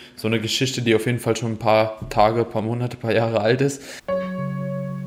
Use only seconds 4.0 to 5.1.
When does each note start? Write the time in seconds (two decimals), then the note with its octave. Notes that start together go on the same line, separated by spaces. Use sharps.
4.08 F#3 C#5
4.24 F#3
4.38 C#3